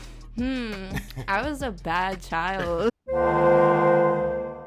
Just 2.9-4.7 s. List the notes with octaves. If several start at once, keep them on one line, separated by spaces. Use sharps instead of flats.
C#2 D3 D#3 A#3 C5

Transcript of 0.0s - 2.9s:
Hmm. I was a bad child.